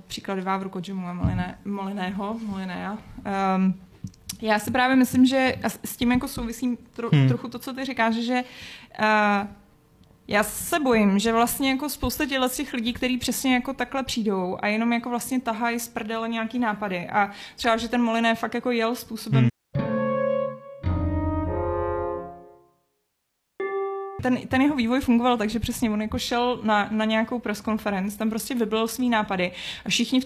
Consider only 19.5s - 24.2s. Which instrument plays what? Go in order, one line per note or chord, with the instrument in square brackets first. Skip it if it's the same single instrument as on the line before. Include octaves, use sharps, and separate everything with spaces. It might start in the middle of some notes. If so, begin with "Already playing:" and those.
[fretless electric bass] C#3 A3 [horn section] C5 C#5
[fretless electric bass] D#1 F2 [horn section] D4 D#4
[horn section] C#3 F3
[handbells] G4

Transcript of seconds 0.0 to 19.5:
příklady Vávru Kojimu a Moliné, Moliného, Molinéa. Um, já si právě myslím, že s tím jako souvisím tro, hmm. trochu to, co ty říkáš, že uh, já se bojím, že vlastně jako spousta těle těch lidí, kteří přesně jako takhle přijdou a jenom jako vlastně tahají z prdele nějaký nápady a třeba, že ten Moliné fakt jako jel způsobem, hmm.